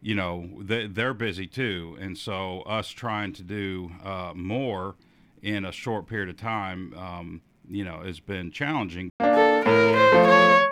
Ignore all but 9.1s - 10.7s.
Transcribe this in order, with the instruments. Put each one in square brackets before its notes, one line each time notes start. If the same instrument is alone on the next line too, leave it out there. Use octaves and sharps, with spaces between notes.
[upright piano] A#3 D4
[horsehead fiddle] A4
[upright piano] A2 [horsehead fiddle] A#4
[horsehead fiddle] C5
[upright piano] F3 A3
[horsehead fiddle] C#5